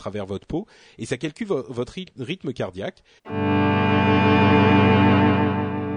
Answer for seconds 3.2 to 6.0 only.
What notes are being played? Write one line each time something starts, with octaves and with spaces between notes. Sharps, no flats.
G2 B2 D3 A3